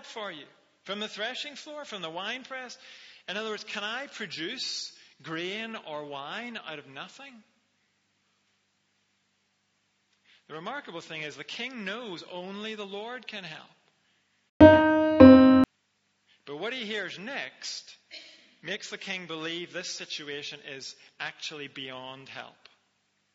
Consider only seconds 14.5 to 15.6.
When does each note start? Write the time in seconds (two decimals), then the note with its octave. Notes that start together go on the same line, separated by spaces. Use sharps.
14.61 D#4
15.20 C4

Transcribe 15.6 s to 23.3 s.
But what he hears next makes the king believe this situation is actually beyond help.